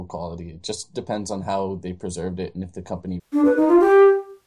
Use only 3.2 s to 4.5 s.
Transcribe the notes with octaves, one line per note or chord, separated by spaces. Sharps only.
D4
B4
D#4
F4
G4